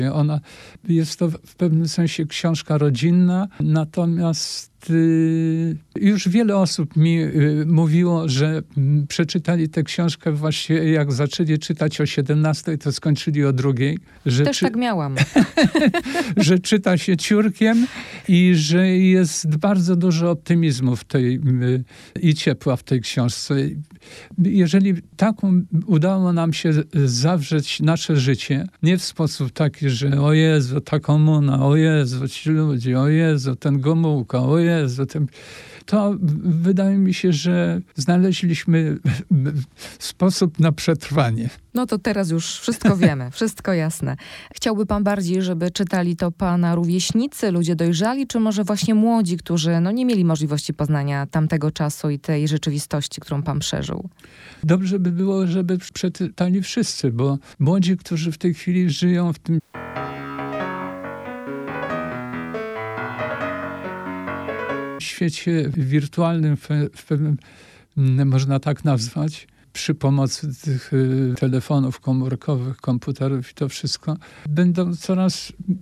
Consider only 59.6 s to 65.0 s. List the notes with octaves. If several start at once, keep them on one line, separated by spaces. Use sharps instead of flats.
E1
C#2
C#3
C#2
D#5
F#3 C#5
F#2
F#1
B3
C#3
D#2
B4
C#5
E2 D#5
B2
E2
A3
A2
B1
F#1 D#5
C#5
F#2 D#5
F#1
F#3
F#2
F#1
A3 C#5
B4
C#3 C#5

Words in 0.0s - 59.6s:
Ona jest to w pewnym sensie książka rodzinna, natomiast Y, już wiele osób mi y, mówiło, że mm, przeczytali tę książkę właśnie jak zaczęli czytać o 17, to skończyli o drugiej. Że Też czy... tak miałam. że czyta się ciurkiem i że jest bardzo dużo optymizmu w tej y, i ciepła w tej książce. Jeżeli taką udało nam się zawrzeć nasze życie, nie w sposób taki, że o Jezu, ta komuna, o Jezu, ci ludzie, o Jezu, ten Gomułka, o Jezu, Jezu, to wydaje mi się, że znaleźliśmy sposób na przetrwanie. No to teraz już wszystko wiemy, wszystko jasne. Chciałby pan bardziej, żeby czytali to pana rówieśnicy, ludzie dojrzali, czy może właśnie młodzi, którzy no, nie mieli możliwości poznania tamtego czasu i tej rzeczywistości, którą pan przeżył? Dobrze by było, żeby przeczytali wszyscy, bo młodzi, którzy w tej chwili żyją w tym